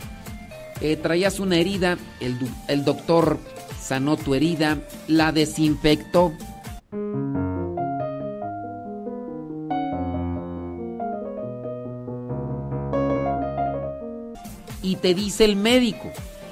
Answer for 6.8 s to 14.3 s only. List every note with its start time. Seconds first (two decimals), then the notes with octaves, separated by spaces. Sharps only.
6.92 G#3
7.13 C#3
7.35 F#2
7.56 F3
7.77 C#3 F5
7.99 C#3 D#5
8.20 G#3 D#5
8.42 G#2 F5
8.63 B3
8.85 G#3
9.06 B3
9.28 D#3
9.50 D#3
9.70 C#4 F#5
9.92 F2
10.14 F2
10.36 F2
10.57 F3
10.78 A#3
11.00 G#3 F5
11.13 D#5
11.21 B3 C#5
11.37 D#5
11.43 B2
11.64 B3 D#5
11.85 B2
12.07 B2
12.29 C#2
12.49 C#2
12.71 C#2
12.92 C#3 C#5
13.10 C#5
13.15 C#2
13.26 F5
13.36 C#2
13.42 D#5
13.58 C#4 F5
13.66 D#5
13.74 C#5
13.79 C#4 D#5
14.01 A#3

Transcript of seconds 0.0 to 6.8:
Eh, traías una herida, el, el doctor sanó tu herida, la desinfectó